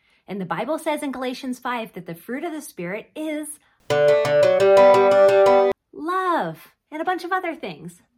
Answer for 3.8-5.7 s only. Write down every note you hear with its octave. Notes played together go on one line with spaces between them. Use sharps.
D3
A3
D3
F#3
G3
B3
G3
D4
G3
B3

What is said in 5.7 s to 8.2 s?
love and a bunch of other things.